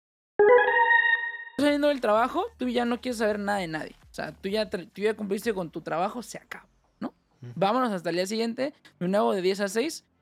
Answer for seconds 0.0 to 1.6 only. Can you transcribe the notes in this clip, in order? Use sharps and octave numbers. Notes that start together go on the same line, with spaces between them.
G#4
B4
G#5
A#5